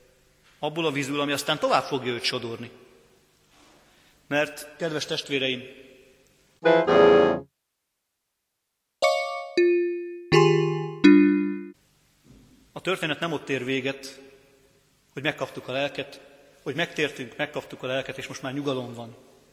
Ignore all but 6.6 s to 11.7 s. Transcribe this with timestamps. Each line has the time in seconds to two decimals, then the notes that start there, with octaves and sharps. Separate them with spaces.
6.65 E3 F3 E4 G#4 B4 C5
6.87 E2 A2 C#3 F3 G3 G#4
9.02 C#5 D#5 F5 C#6 D6 C#7
9.57 F4
10.32 D#3 F4 G4 G#4 G#5 C6
11.04 G3 D4 F4